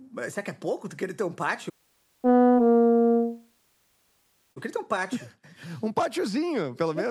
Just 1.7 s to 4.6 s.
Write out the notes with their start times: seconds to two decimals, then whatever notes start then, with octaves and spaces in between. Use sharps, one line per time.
2.24 B3
2.59 A#3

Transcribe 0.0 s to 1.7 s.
Será que é pouco? Tu queria ter um pátio?